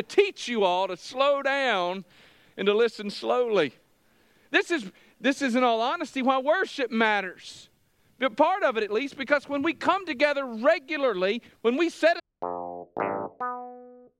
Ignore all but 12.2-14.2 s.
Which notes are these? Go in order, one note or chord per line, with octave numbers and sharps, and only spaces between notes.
F2
A1 G2
B3